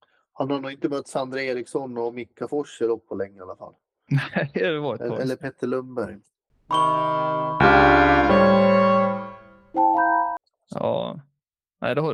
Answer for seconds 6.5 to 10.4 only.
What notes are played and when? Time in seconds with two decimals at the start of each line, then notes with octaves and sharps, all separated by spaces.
6.71 C3 D#3 B5 C#6 G7
7.60 C#2 D4 F4 G4 F6
8.29 A2 G3 C5 C#5
9.74 E4 C5 G5 A5
9.94 F5 A#5 B5 G6